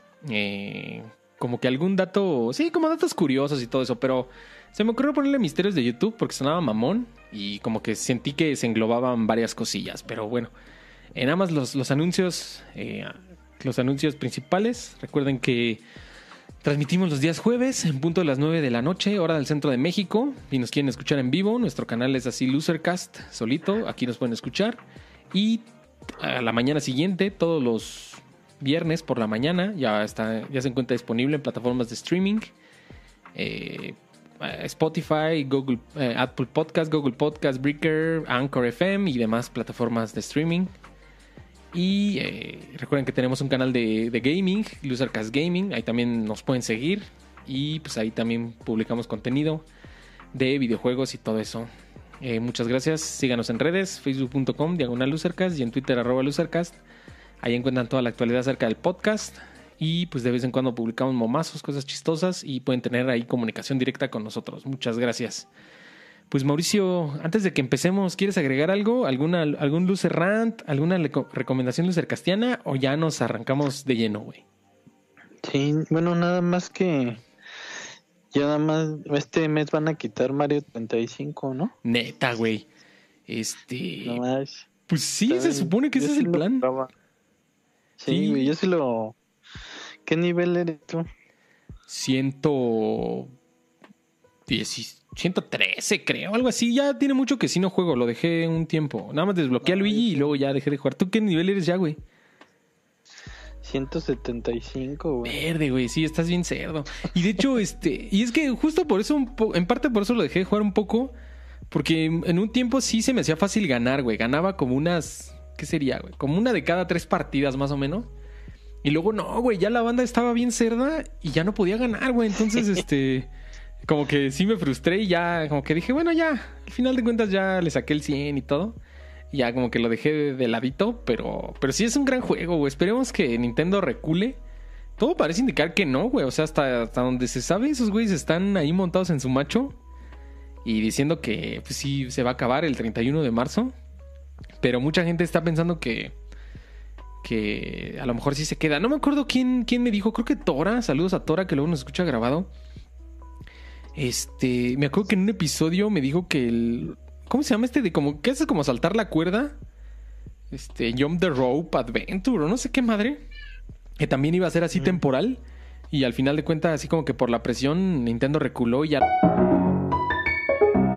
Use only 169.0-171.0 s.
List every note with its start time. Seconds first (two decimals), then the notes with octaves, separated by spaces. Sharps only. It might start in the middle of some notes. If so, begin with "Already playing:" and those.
169.01 F#5
169.23 A#1
169.37 B1
169.51 F#2
169.65 F#1
169.92 B5
170.10 A6
170.26 C#7
170.49 C#5
170.61 G#4
170.74 C2